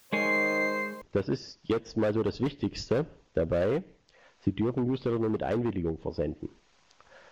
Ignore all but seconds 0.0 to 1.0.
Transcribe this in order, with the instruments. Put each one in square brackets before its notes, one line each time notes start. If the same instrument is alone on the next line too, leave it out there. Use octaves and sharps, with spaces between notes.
[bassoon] D#3 [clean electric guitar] G#3 C#5 G#5 [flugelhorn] C5 [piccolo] C7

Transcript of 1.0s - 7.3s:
Das ist jetzt mal so das Wichtigste dabei. Sie dürfen Newsletter nur mit Einwilligung versenden.